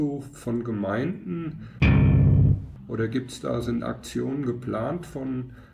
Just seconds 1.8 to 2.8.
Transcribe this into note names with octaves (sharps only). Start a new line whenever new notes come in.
G1 C2 F2 B2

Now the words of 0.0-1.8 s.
du von Gemeinden